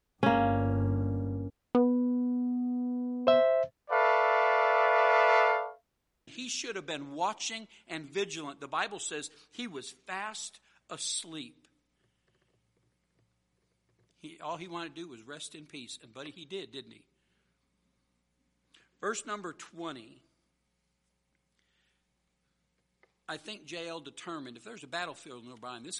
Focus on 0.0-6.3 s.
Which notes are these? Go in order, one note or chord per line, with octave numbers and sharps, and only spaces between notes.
G1 G2 A#3 C#4
B3
C5 E5
A4 B4 D5 E5 F5 C#6